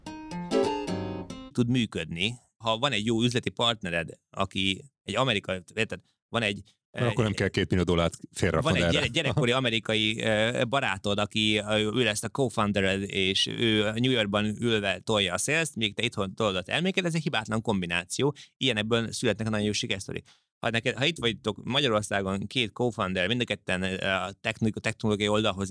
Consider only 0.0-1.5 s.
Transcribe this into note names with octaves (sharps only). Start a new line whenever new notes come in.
D#4
F3
C4 E4 F4 G4 A4 C#5
D4 E4 G#4 C5 A5 A#5
G2 D3 F#3 C4 D#4
C4